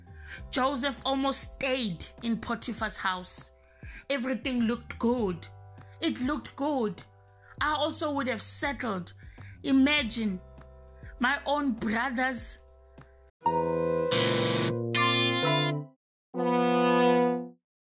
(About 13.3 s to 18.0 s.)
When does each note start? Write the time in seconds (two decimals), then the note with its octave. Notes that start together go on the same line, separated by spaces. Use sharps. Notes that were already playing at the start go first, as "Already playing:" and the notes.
13.46 E2 B4 C5 A#5
14.13 C#2 A#2 E3
14.96 C4 F4 C6 D6 A6
15.43 D3 B4 E5 B5
16.36 F3 B3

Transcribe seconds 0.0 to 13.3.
Joseph almost stayed in Potiphar's house. Everything looked good. It looked good. I also would have settled. Imagine my own brothers.